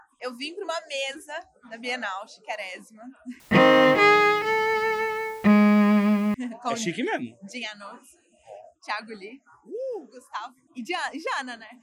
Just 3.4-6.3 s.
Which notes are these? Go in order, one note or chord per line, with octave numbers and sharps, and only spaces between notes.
D#3 C4
G#4
A4
G#3